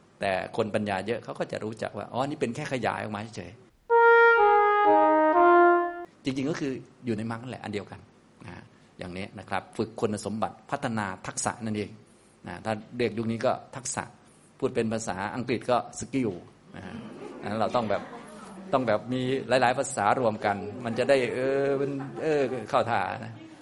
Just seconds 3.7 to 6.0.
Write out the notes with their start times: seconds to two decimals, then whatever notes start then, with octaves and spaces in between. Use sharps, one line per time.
3.91 A#4
4.39 G#4
4.87 D#4
5.34 F4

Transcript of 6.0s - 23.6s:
จริง ๆ ก็คืออยู่ในมรรคนั่นแหละอันเดียวกันอย่างนี้นะครับ ฝึกคุณสมบัติพัฒนาทักษะนั่นเองนะถ้าเด็กยุคนี้ก็ทักษะ พูดเป็นภาษาอังกฤษก็ skill นะนั้นเราต้องแบบต้องแบบมีหลาย ๆ ภาษารวมกัน มันจะได้เออมันเออเข้าท่านะ